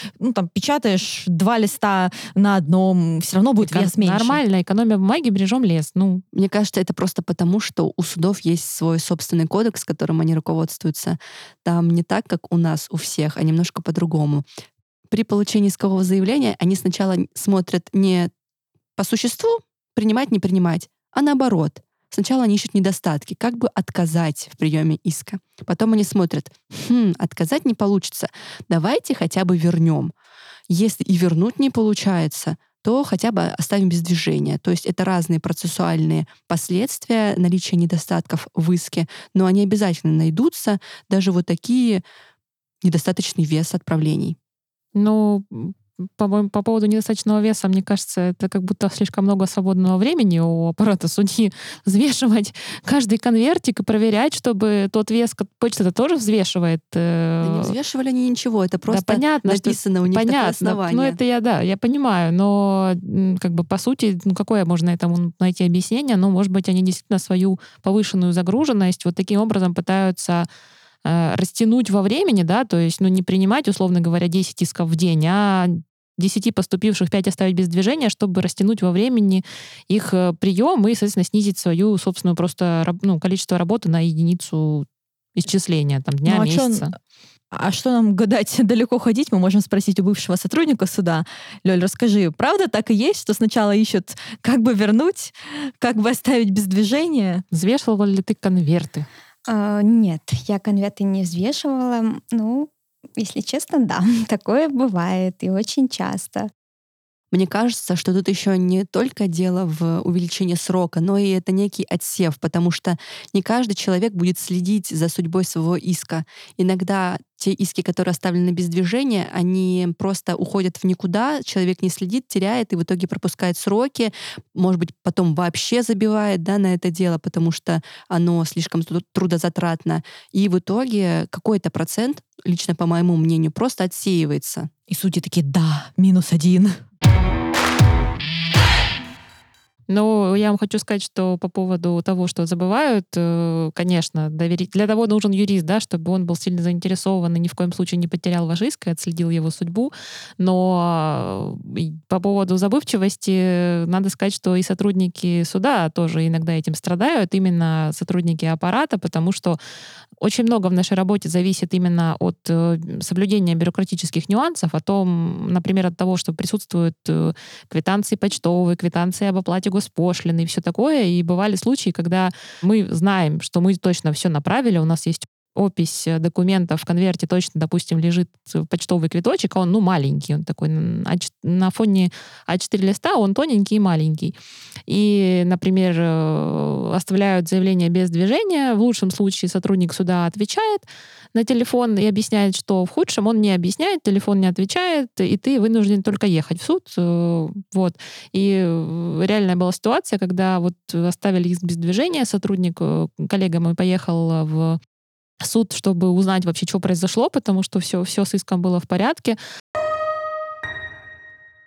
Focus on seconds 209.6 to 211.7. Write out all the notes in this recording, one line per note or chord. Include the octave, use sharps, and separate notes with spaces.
D#5
A#6